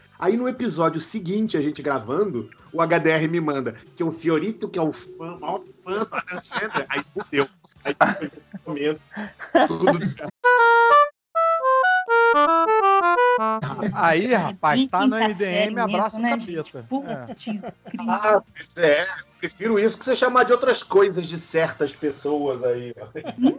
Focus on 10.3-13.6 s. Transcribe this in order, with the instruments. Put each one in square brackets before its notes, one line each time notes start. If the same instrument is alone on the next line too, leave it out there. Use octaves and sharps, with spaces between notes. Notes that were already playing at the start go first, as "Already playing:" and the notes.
[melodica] B4
A#4
D5
[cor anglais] E5
C5
F#5
A#4
D4
E4
A4
G4
F4
B4
A3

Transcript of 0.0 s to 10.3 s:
Aí no episódio seguinte, a gente gravando, o HDR me manda que o Fiorito, que é o fã, maior fã do Adam Sandler, aí fudeu. Aí foi nesse momento, tudo.